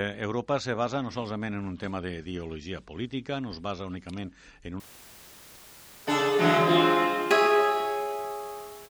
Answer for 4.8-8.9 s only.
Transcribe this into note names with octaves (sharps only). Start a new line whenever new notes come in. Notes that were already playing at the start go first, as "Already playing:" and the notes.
C#3 D4 G#4 A4
D3 E3 F#3 G#3
G#3 C4 F4
G#4 C#5 E5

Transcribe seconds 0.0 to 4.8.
Europa se basa no solament en un tema d'ideologia política, no es basa únicament en